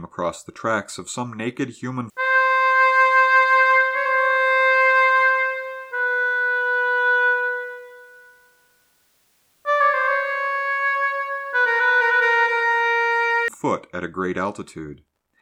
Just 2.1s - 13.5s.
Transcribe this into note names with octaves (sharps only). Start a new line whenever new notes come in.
C5
C#5
C5
B4
D5
C#5
C5
C#5
B4
A#4
B4
A#4
B4
A#4
A#4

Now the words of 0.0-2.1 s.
across the tracks of some naked human